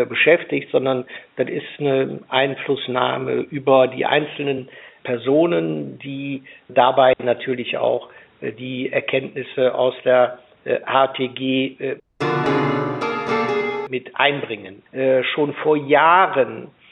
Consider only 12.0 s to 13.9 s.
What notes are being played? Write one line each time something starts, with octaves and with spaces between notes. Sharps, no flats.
B2 D3 F3 F4 F#4 A#4
B2 D3 C#4 D#4 F4 G#4
A#3 G#4 A#4 A5
B2 G3 A#3 G#4 A4
G#4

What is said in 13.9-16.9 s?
mit einbringen. Schon vor Jahren